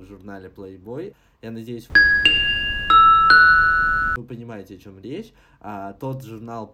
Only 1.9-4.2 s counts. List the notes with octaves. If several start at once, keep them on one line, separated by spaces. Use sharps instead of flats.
G#6
F7
E6
F#6